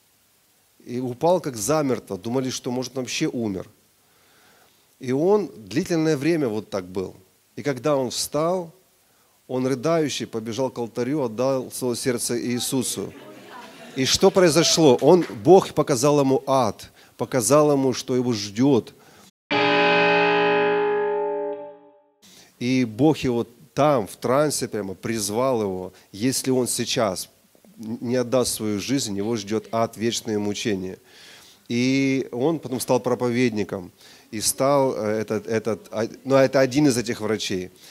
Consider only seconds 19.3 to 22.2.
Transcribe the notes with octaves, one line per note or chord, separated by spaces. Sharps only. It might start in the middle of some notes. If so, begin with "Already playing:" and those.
D4 G#4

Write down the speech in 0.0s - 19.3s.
И упал как замертво, думали, что, может, он вообще умер. И он длительное время вот так был. И когда он встал, он рыдающий побежал к алтарю, отдал свое сердце Иисусу. И что произошло? Он, Бог показал ему ад, показал ему, что его ждет.